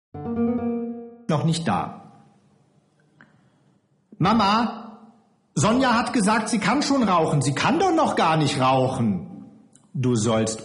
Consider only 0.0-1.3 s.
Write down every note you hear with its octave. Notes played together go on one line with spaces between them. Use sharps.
D3
A#3
A#3
B3
A#3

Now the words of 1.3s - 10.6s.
noch nicht da. Mama, Sonja hat gesagt, sie kann schon rauchen. Sie kann doch noch gar nicht rauchen. Du sollst